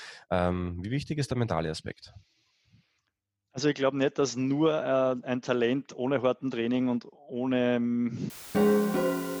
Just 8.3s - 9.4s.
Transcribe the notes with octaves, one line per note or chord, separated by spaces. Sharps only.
F3 G#3 C#4 G#4 C5
C#4 F#4 C5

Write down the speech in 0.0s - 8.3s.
Ähm, wie wichtig ist der mentale Aspekt? Also ich glaube nicht, dass nur äh, ein Talent ohne harten Training und ohne